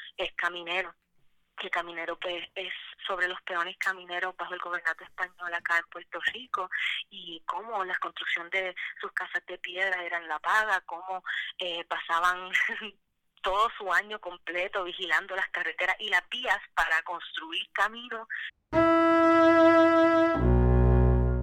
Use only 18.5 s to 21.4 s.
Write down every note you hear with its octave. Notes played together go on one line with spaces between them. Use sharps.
E4
B1